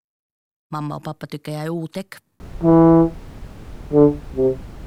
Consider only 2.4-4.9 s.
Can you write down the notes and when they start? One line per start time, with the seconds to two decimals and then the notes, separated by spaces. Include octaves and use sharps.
2.63 E3
3.92 D3
4.36 C3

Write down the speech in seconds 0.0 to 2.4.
Mamma och pappa tycker jag är otäck,